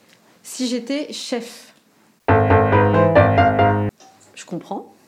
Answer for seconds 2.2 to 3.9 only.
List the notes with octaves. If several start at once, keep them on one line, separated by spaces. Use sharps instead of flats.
G#1 A4
G#1 A4
G#2 B4
E3 C5
G#1 D5
G#1 F5
G#2 F5